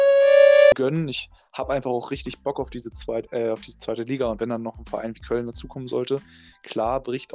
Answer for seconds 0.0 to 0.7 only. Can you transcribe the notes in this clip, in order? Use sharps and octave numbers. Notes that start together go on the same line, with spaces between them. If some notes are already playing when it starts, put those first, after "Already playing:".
Already playing: C#5
D5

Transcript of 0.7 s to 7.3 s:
gönnen, ich habe einfach auch richtig Bock auf diese, zweit, äh, auf diese zweite Liga. Und wenn dann noch ein Verein wie Köln dazukommen sollte, klar bricht